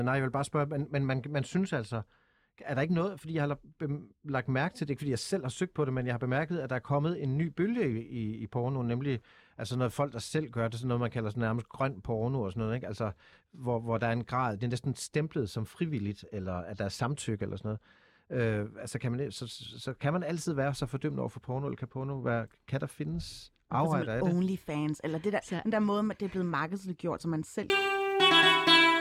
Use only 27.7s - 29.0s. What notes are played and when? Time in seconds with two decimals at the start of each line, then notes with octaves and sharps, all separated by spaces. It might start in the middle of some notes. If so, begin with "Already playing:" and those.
Already playing: G4
28.20 F#4
28.31 E4
28.43 F#4
28.67 E4